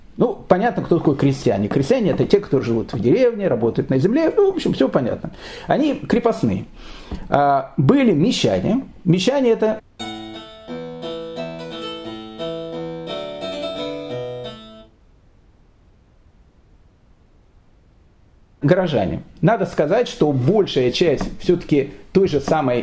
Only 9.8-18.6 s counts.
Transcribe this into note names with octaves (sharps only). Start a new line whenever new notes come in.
A2 F#5
A3
E2
E3 A3
E2 E5
B4
E3 A3
A4
A2
E3 A3
E2
D3 F#3 A3
F#2 E4
D4
E4
D3 B3
B2
A3